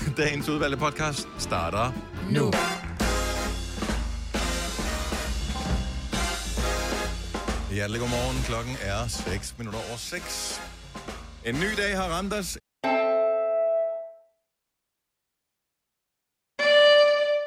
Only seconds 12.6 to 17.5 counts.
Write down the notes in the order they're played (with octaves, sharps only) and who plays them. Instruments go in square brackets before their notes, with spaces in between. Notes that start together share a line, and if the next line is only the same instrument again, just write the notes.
[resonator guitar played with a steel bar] C4 A4 [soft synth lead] E5
[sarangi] D5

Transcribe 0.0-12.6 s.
Dagens udvalgte podcast starter Nu. Hjertelig godmorgen. Klokken er 6 minutter over 6. En ny dag har ramt os.